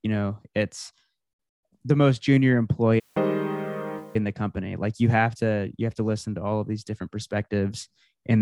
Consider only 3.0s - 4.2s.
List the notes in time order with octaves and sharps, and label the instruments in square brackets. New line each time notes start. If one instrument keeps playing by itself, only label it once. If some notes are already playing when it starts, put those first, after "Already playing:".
[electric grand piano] D#3 G3 G#3 G4 C5 D#5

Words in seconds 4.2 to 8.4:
in the company. Like you have to you have to listen to all of these different perspectives and